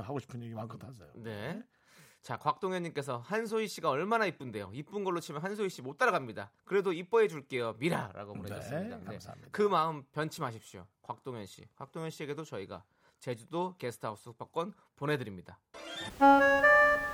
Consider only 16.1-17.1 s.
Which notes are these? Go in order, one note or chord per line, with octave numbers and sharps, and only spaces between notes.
C#4
C#5
D5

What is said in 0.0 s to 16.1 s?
하고 싶은 얘기 마음껏 하세요. 네. 자, 곽동현님께서 한소희 씨가 얼마나 이쁜데요. 이쁜 걸로 치면 한소희 씨 못 따라갑니다. 그래도 이뻐해 줄게요. 미라라고 보내주셨습니다. 네, 감사합니다. 그 마음 변치 마십시오. 곽동현 씨. 곽동현 씨에게도 저희가 제주도 게스트하우스 숙박권 보내드립니다.